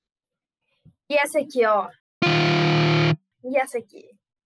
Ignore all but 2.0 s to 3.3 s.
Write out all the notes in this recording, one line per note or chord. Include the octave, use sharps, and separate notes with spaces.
D#3 F4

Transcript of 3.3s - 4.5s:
E essa aqui.